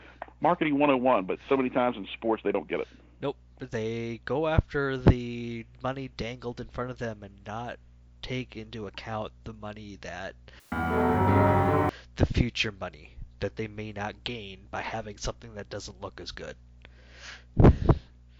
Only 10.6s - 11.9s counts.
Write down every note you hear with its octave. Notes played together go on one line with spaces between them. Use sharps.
E2
B2 F#3 A3
G1
F2 C#3 F#3
F2
D3 F#3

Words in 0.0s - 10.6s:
marketing 101, but so many times in sports they don't get it. Nope. They go after the money dangled in front of them and not take into account the money that